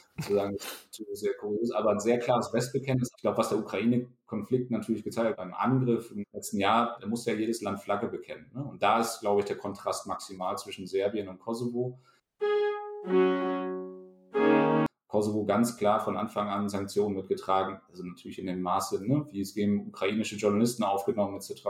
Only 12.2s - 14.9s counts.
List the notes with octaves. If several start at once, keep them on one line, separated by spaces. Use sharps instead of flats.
G#4
F#3 C#4 F#4
D#3 A#3 C#4 G#4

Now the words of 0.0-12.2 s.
sozusagen sehr kurios, aber ein sehr klares Westbekenntnis. Ich glaube, was der Ukraine-Konflikt natürlich gezeigt hat beim Angriff im letzten Jahr, da muss ja jedes Land Flagge bekennen. Ne? Und da ist, glaube ich, der Kontrast maximal zwischen Serbien und Kosovo.